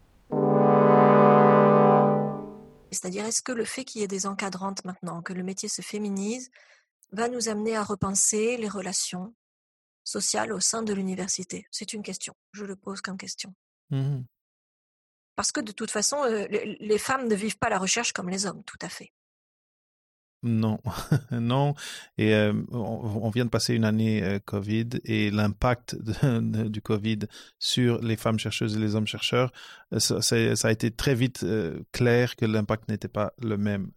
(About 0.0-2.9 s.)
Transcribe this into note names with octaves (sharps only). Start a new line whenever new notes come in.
D3 G#3 B3 G4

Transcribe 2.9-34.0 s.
C'est-à-dire, est-ce que le fait qu'il y ait des encadrantes maintenant, que le métier se féminise, va nous amener à repenser les relations sociales au sein de l'université? C'est une question. Je le pose comme question. Mmh Parce que de toute façon, les femmes ne vivent pas la recherche comme les hommes, tout à fait. Non, non. Et euh, on, vient de passer une année euh, Covid et l'impact du Covid sur les femmes chercheuses et les hommes chercheurs, euh, ça, a été très vite clair que l'impact n'était pas le même.